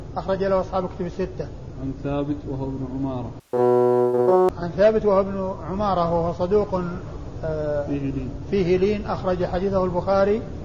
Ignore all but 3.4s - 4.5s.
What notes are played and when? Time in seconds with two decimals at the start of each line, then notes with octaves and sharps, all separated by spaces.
3.53 B2
4.13 B2
4.28 F#3